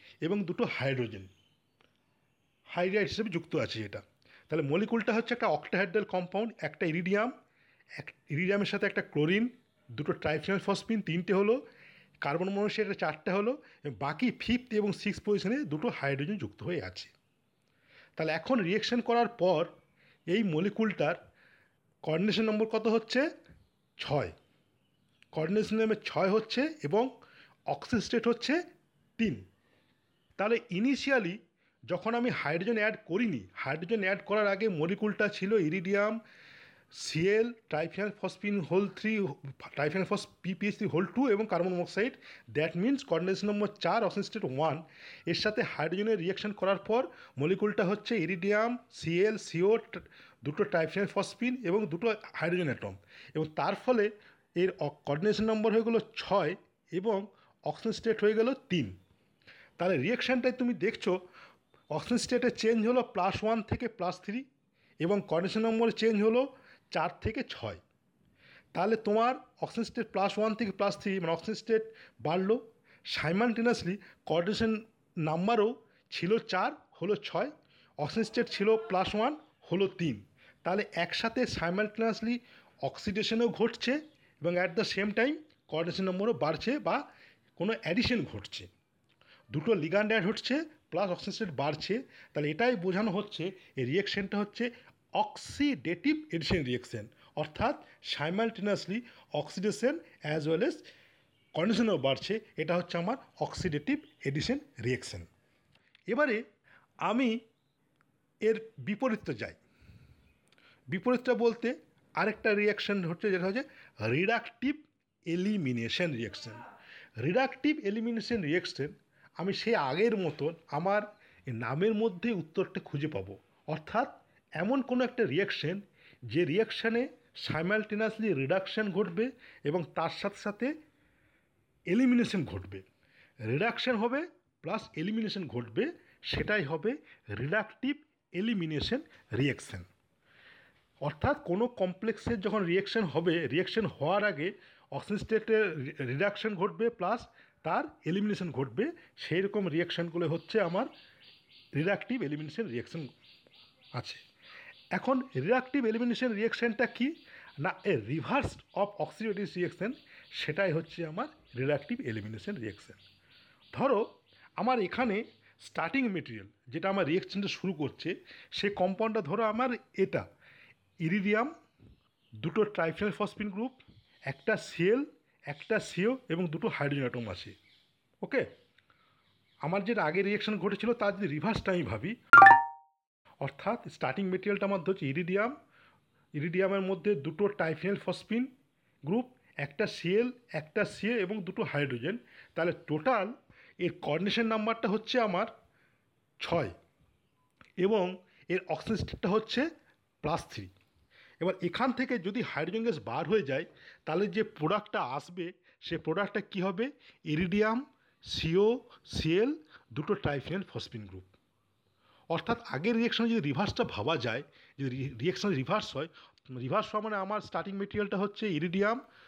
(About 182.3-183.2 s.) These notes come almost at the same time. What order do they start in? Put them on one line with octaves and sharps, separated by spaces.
F6 D6 G5 A6 A#5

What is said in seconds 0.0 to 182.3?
এবং দুটো হাইড্রোজেন। হাইড্রাইড হিসেবে যুক্ত আছে এটা। তাহলে মলিকুলটা হচ্ছে একটা অক্টাহাইড্রাল কম্পাউন্ড, একটা ইরিডিয়াম, এক, ইরিডিয়ামের সাথে একটা ক্লোরিন, দুটো ট্রাইফিনাল ফসফিন, তিনটে হলো, কার্বন মনোক্সাইড চারটে হলো বাকি ফিফথ এবং সিক্স পজিশনে দুটো হাইড্রোজেন যুক্ত হয়ে আছে। তাহলে এখন রিয়েকশন করার পর এই মলিকুলটার কোঅর্ডিনেশন নম্বর কত হচ্ছে? ছয়। কর্ডিনেশন নম্বর ছয় হচ্ছে এবং অক্সিজেন স্টেট হচ্ছে তিন। তাহলে ইনিশিয়ালি যখন আমি হাইড্রোজেন অ্যাড করিনি হাইড্রোজেন অ্যাড করার আগে মলিকুলটা ছিল iridium CL triphenyl phosphine whole three triphenyl phos PPS three whole two এবং carbon monoxide that means condensation number চার অক্সিজেন স্টেট ওয়ানের সাথে হাইড্রোজেনের রিয়াকশন করার পর মলিকুলটা হচ্ছে ইরিডিয়াম সিএল সিও দুটো ট্রাইফিয়ান ফসফিন এবং দুটো হাইড্রোজেন অ্যাটম এবং তার ফলে এর কর্ডিনেশন নম্বর হয়ে গেলো ছয় এবং অক্সিজেন স্টেট হয়ে গেল তিন। তাহলে রিয়াকশানটায় তুমি দেখছ অক্সিজেন স্টেটে চেঞ্জ হলো প্লাস ওয়ান থেকে প্লাস থ্রি এবং কন্ডিশন নম্বর চেঞ্জ হলো চার থেকে ছয়। তাহলে তোমার অক্সিজেন স্টেট প্লাস ওয়ান থেকে প্লাস থ্রি মানে অক্সিজেন স্টেট বাড়লো। সাইমালটেনাসলি কোঅর্ডিনেশন নাম্বারও ছিল চার, হলো ছয় অক্সিজেন স্টেট ছিল প্লাস ওয়ান হলো তিন। তাহলে একসাথে সাইমালটেনাসলি অক্সিডেশনও ঘটছে এবং at the same time coordination নম্বরও বাড়ছে বা কোনো অ্যাডিশন ঘটছে। দুটো লিগান্ড অ্যাড হচ্ছে প্লাস অক্সিজেন স্টেট বাড়ছে। তাহলে এটাই বোঝানো হচ্ছে, এই রিয়েকশনটা হচ্ছে অক্সিডেটিভ এডিশন রিয়েকশন অর্থাৎ simultaneously oxidation as well as কন্ডিশনও বাড়ছে, এটা হচ্ছে আমার অক্সিডেটিভ এডিশন রিয়েকশন এবারে আমি এর বিপরীতটা যাই। বিপরীতটা বলতে আরেকটা রিয়াকশন হচ্ছে, যেটা হচ্ছে reductive elimination reaction reductive elimination reaction আমি সে আগের মতন আমার নামের মধ্যে উত্তরটা খুঁজে পাবো। অর্থাৎ এমন কোনো একটা রিয়াকশন যে রিয়াকশানে সাইমালটেনাসলি রিডাকশন ঘটবে এবং তার সাথে সাথে এলিমিনেশন ঘটবে। রিডাকশান হবে প্লাস এলিমিনেশন ঘটবে, সেটাই হবে রিডাকটিভ এলিমিনেশন রিয়াকশন অর্থাৎ কোনো কমপ্লেক্সের যখন রিয়াকশান হবে রিয়াকশন হওয়ার আগে অক্সিজেন স্টেটের রিডাকশন ঘটবে প্লাস তার এলিমিনেশন ঘটবে সেই রকম রিয়াকশানগুলো হচ্ছে আমার রিডাকটিভ এলিমিনেশন রিয়াকশন আছে। এখন রিডাকটিভ এলিমিনেশন রিয়াকশানটা কি? না a reverse of oxidative reaction সেটাই হচ্ছে আমার রিডাকটিভ এলিমিনেশন রিয়াকশান ধরো, আমার এখানে স্টার্টিং মেটেরিয়াল যেটা আমার রিয়াকশানটা শুরু করছে, সে কম্পাউন্ডটা ধরো আমার এটা ইরিডিয়াম দুটো ট্রাইফেল ফসফিন গ্রুপ একটা সিএল একটা সিও এবং দুটো হাইড্রোজেন অ্যাটম আছে ওকে আমার যেটা আগে রিয়াকশন ঘটেছিল, তার যদি রিভার্সটা আমি ভাবি,